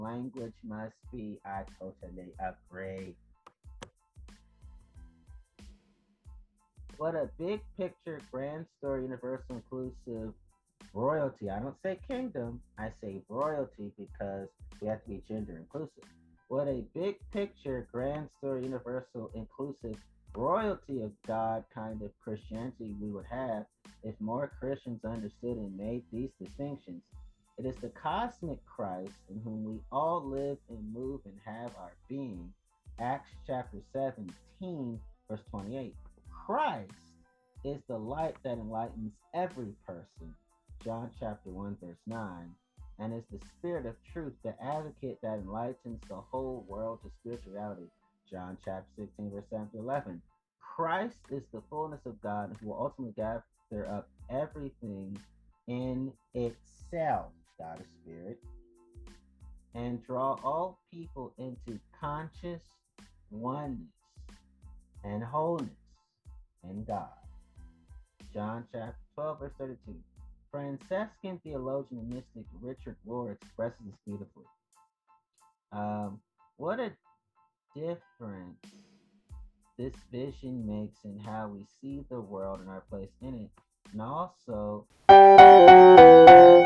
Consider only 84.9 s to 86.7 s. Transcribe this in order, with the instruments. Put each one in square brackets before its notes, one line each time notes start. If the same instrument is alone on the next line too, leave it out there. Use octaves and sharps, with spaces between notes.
[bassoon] G3 [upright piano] G5
[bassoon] G3 [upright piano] F#5
[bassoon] F3
[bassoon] F#3 [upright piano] F#5
[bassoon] E3 [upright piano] F#5
[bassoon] F3 [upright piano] F#5